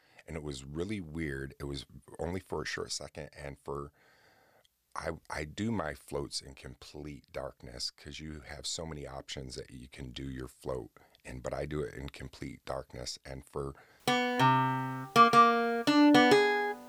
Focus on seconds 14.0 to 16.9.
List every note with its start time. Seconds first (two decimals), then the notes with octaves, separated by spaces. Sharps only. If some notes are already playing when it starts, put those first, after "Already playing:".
14.07 B3
14.39 C3
15.16 A#3
15.33 A#3
15.87 D4
16.14 B3
16.31 G#4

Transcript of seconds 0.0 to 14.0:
and it was really weird. It was only for a short second and for I I do my floats in complete darkness cuz you have so many options that you can do your float and but I do it in complete darkness and for